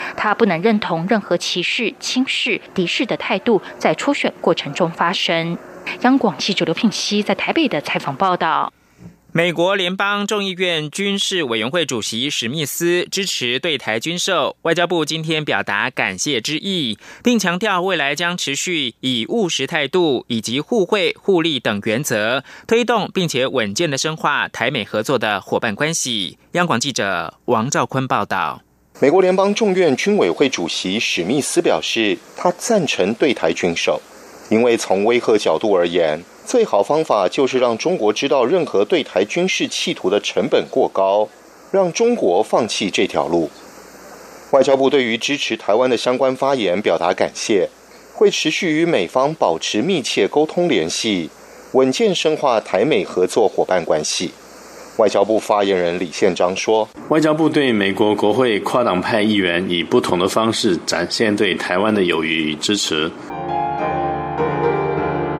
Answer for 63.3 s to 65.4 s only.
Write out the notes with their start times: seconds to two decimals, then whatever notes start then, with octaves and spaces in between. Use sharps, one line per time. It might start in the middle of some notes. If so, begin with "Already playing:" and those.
Already playing: D#2 D3 F3 G5 A#5
63.48 F5 G#5
63.78 D#2 D3 F3 D#5 G5
64.38 D#2 D3 F3 A#4
64.51 G#4
64.63 G4 A#4
64.97 D#2 D3 F3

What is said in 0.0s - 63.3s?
他不能认同任何歧视、轻视、敌视的态度在初选。过程中发生。央广记者刘聘熙在台北的采访报道：美国联邦众议院军事委员会主席史密斯支持对台军售，外交部今天表达感谢之意，并强调未来将持续以务实态度以及互惠互利等原则，推动并且稳健的深化台美合作的伙伴关系。央广记者王兆坤报道。美国联邦众院军委会主席史密斯表示，他赞成对台军售。因为从威吓角度而言，最好方法就是让中国知道任何对台军事企图的成本过高，让中国放弃这条路。外交部对于支持台湾的相关发言表达感谢，会持续与美方保持密切沟通联系，稳健深化台美合作伙伴关系。外交部发言人李宪章说：“外交部对美国国会跨党派议员以不同的方式展现对台湾的友谊与支持。”